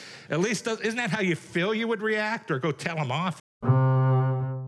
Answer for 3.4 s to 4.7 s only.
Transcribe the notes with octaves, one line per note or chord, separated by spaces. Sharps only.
C3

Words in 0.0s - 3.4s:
At least, isn't that how you feel you would react or go tell them off